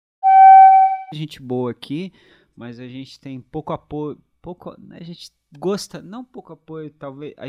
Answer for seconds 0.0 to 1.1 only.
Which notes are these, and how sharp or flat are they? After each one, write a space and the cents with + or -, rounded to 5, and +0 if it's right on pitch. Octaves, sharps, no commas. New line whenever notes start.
G5 -35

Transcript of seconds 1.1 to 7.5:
gente boa aqui, mas a gente tem pouco apoio, pouco, a gente gosta, não pouco apoio, talvez, a